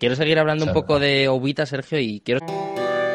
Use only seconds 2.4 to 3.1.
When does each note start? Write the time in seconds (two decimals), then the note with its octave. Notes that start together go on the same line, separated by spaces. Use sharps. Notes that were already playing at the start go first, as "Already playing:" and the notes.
Already playing: E3
2.48 G3
2.76 B2 D5